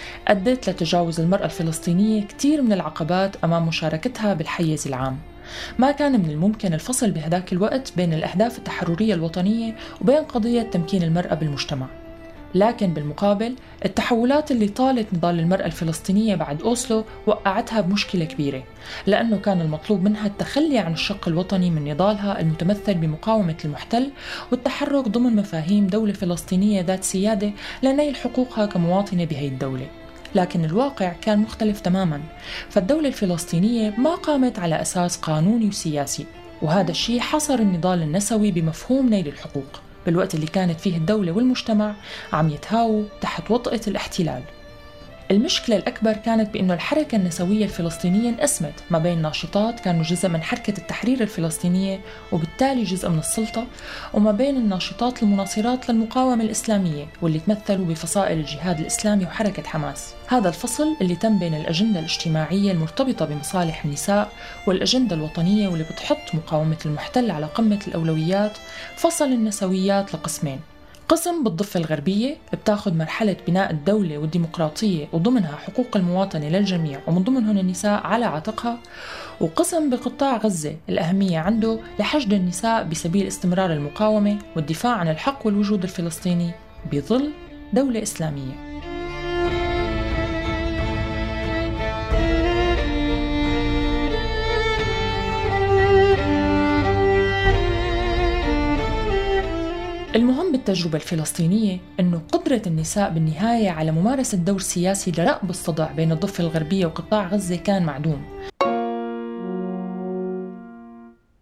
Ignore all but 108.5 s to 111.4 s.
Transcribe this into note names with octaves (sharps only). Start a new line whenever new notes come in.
A#3 F4 C#5
F#3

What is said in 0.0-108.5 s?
أدت لتجاوز المرأة الفلسطينية كثير من العقبات أمام مشاركتها بالحيز العام. ما كان من الممكن الفصل بهذاك الوقت بين الأهداف التحررية الوطنية وبين قضية تمكين المرأة بالمجتمع. لكن بالمقابل التحولات اللي طالت نضال المرأة الفلسطينية بعد أوسلو وقعتها بمشكلة كبيرة لأنه كان المطلوب منها التخلي عن الشق الوطني من نضالها المتمثل بمقاومة المحتل والتحرك ضمن مفاهيم دولة فلسطينية ذات سيادة لنيل حقوقها كمواطنة بهي الدولة. لكن الواقع كان مختلف تماما فالدولة الفلسطينية ما قامت على أساس قانوني وسياسي وهذا الشيء حصر النضال النسوي بمفهوم نيل الحقوق. بالوقت اللي كانت فيه الدولة والمجتمع عم يتهاووا تحت وطأة الاحتلال. المشكلة الأكبر كانت بأنه الحركة النسوية الفلسطينية انقسمت ما بين ناشطات كانوا جزء من حركة التحرير الفلسطينية وبالتالي جزء من السلطة وما بين الناشطات المناصرات للمقاومة الإسلامية واللي تمثلوا بفصائل الجهاد الإسلامي وحركة حماس. هذا الفصل اللي تم بين الأجندة الاجتماعية المرتبطة بمصالح النساء والأجندة الوطنية واللي بتحط مقاومة المحتل على قمة الأولويات فصل النسويات لقسمين. قسم بالضفة الغربية بتاخذ مرحلة بناء الدولة والديمقراطية وضمنها حقوق المواطنة للجميع ومن ضمنهم النساء على عاتقها. وقسم بقطاع غزة الأهمية عنده لحشد النساء بسبيل استمرار المقاومة والدفاع عن الحق والوجود الفلسطيني بظل دولة إسلامية. المهم بالتجربة الفلسطينية أنه قدرة النساء بالنهاية على ممارسة دور سياسي لرأب الصدع بين الضفة الغربية وقطاع غزة كان معدوم.